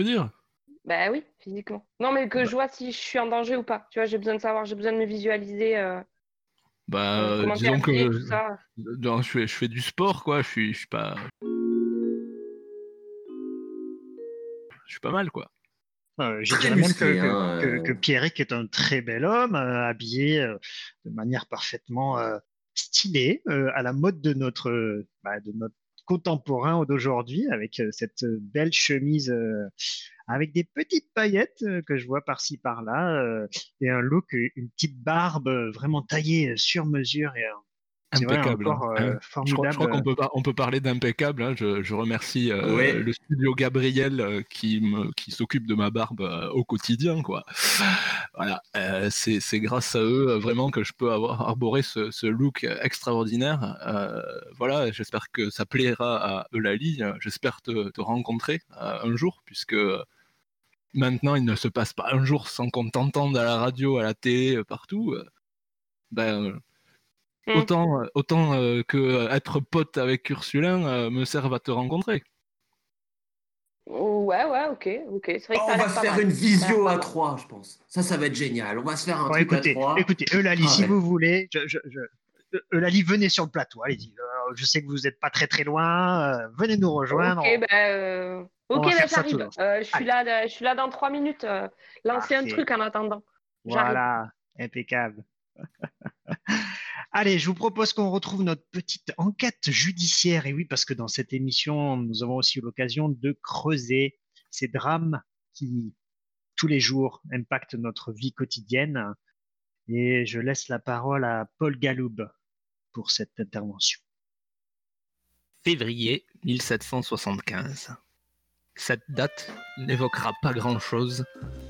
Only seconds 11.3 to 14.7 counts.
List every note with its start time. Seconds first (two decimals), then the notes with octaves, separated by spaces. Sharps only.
11.42 A#3 C#4 F4 G#4
11.72 F#4
11.93 A#4
12.03 G#4
13.26 C4 D#4 F#4
14.18 A#4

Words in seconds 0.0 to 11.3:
dire? Bah oui, physiquement. Non, mais que je vois si je suis en danger ou pas. Tu vois, j'ai besoin de savoir, j'ai besoin de me visualiser. Euh, Bah, euh, comment disons que habillé, tout ça. non, je fais, je fais du sport, quoi. Je suis, je suis pas,